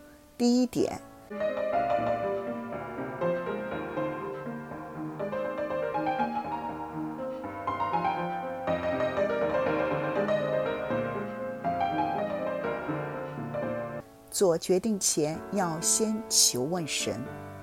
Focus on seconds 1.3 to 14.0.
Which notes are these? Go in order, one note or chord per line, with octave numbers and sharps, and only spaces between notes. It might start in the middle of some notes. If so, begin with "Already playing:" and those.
Already playing: G#3 D5
D#5
C4
D5
C2 F5
D5
A#2
D5
G3
A#3
D2
C3
F3 C5
G#3 A#4
D#2 A#4
D3 C5
G3
A#3
D#2
D#3
G#3 D5
C5
C4 C5
D5
D#2 C5
A#4
D#3 G#5
G5
A#3 G#5
G#5
D#2
A#5
D#2
D#3
C4
G2
G2 C6
A#5
F3 G#5
G5
F3
C4
F2 D#5
D#5
C3
D#5
G#3 D5
A#4
D#2 A#4
D5
C5
D#2 A#4
C5
D3 C5
C5
G#3 D5
D#5
C4
C5
C2 A#4
A#2 C5
G#3
C4
F2 F5
G5
D#3
G#5
G#3 D#5
D5
C4
C5
D2 A#4
D3
C4
A#2
D5
A#2 C5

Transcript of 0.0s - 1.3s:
第一点，